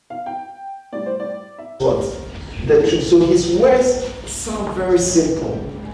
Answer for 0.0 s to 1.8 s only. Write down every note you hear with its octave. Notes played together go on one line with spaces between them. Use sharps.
F5
G5
A2 G3 D5
C5
D5
E5